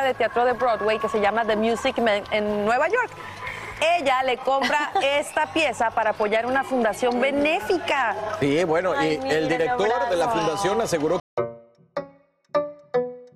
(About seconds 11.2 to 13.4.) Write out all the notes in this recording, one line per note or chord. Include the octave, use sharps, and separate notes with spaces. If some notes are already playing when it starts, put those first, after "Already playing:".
A#2
C#4
D4
B3